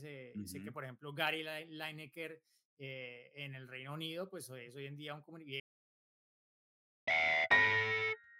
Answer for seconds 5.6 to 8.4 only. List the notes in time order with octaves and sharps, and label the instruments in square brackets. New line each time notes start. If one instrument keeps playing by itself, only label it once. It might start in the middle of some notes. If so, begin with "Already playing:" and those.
[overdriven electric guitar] E5 F#5
[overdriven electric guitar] A4 B5 [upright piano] A#6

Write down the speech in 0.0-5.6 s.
eh, sé que, por ejemplo, Gary Li- Lineker eh, en el Reino Unido, pues es hoy en día un comunicador.